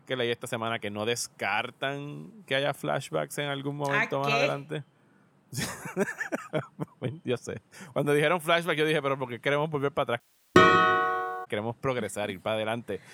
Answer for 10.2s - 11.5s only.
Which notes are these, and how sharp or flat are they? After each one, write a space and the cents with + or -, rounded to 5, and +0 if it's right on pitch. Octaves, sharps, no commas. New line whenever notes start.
F#4 +0 A#4 +0 D#5 +40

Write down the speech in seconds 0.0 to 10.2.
que leí esta semana que no descartan que haya flashbacks en algún momento más adelante. yo sé. Cuando dijeron flashback, yo dije, pero porque queremos volver para atrás,